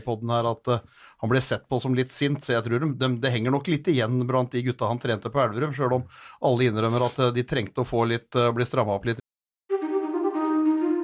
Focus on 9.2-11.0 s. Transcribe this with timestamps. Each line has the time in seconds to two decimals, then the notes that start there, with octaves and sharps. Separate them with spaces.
9.70 G4
9.82 D#4
9.92 G4
10.02 D#4
10.13 F4
10.23 G4
10.33 D#4
10.66 D#4
10.81 F4